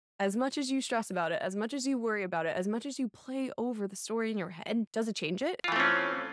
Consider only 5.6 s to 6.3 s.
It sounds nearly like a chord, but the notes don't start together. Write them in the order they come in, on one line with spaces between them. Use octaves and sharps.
F4 E3 A3 C4 C#4